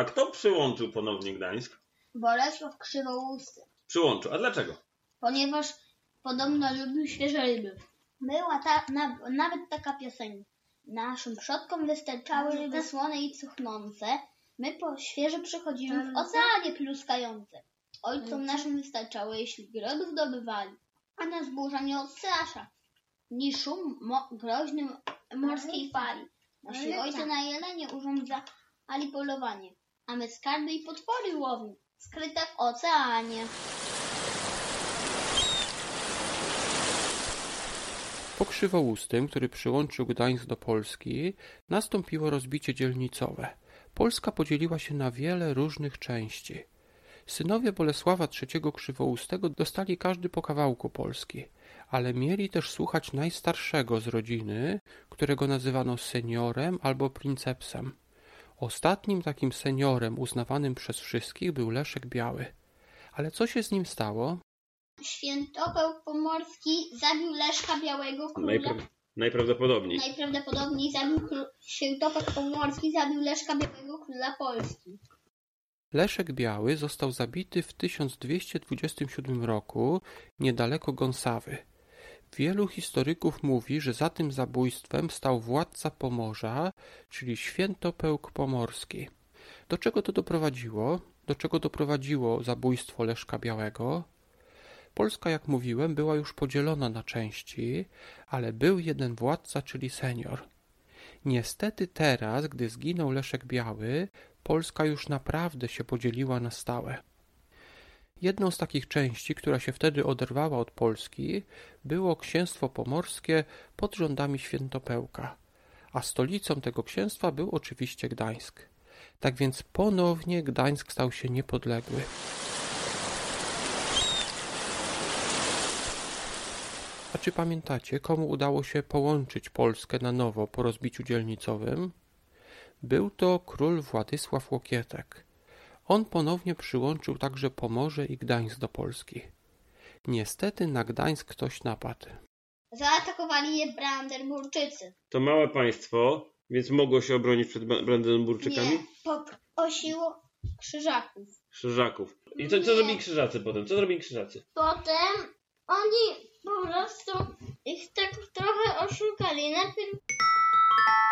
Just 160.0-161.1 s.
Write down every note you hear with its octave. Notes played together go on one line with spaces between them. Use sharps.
C#7
E6 B6
E6
E6
C#6
A6
A5 B6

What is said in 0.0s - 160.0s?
kto przyłączył ponownie Gdańsk? Bolesław Krzywousty. Przyłączył. A dlaczego? Ponieważ podobno lubił świeże ryby. Była ta, na, nawet taka piosenka. Naszym przodkom wystarczały ryby słone i cuchnące. My po świeże przychodzimy w oceanie pluskające. Ojcom naszym wystarczało, jeśli grodów dobywali. A nas burza nie odstrasza. Ni szum mo- groźny morskiej fali. Nasi ojcy na jelenie urządzali polowanie, a my skarby i potwory łowimy, skryte w oceanie. Po Krzywoustym, który przyłączył Gdańsk do Polski, nastąpiło rozbicie dzielnicowe. Polska podzieliła się na wiele różnych części. Synowie Bolesława III Krzywoustego dostali każdy po kawałku Polski, ale mieli też słuchać najstarszego z rodziny, którego nazywano seniorem albo princepsem. Ostatnim takim seniorem uznawanym przez wszystkich był Leszek Biały. Ale co się z nim stało? Świętopełk Pomorski zabił Leszka Białego Króla. Najpra- najprawdopodobniej. Najprawdopodobniej zabił kró- Świętopełk Pomorski zabił Leszka Białego Króla Polski. Leszek Biały został zabity w 1227 roku niedaleko Gąsawy. Wielu historyków mówi, że za tym zabójstwem stał władca Pomorza, czyli Świętopełk Pomorski. Do czego to doprowadziło? Do czego doprowadziło zabójstwo Leszka Białego? Polska, jak mówiłem, była już podzielona na części, ale był jeden władca, czyli senior. Niestety teraz, gdy zginął Leszek Biały, Polska już naprawdę się podzieliła na stałe. Jedną z takich części, która się wtedy oderwała od Polski, było księstwo pomorskie pod rządami Świętopełka, a stolicą tego księstwa był oczywiście Gdańsk. Tak więc ponownie Gdańsk stał się niepodległy. A czy pamiętacie, komu udało się połączyć Polskę na nowo po rozbiciu dzielnicowym? Był to król Władysław Łokietek. On ponownie przyłączył także Pomorze i Gdańsk do Polski. Niestety na Gdańsk ktoś napadł. Zaatakowali je Brandenburczycy. To małe państwo, więc mogło się obronić przed Bra- Brandenburczykami? Nie, poprosiło krzyżaków. Krzyżaków. I co, co zrobili krzyżacy potem? Co zrobili krzyżacy? Potem oni po prostu ich tak trochę oszukali. Najpierw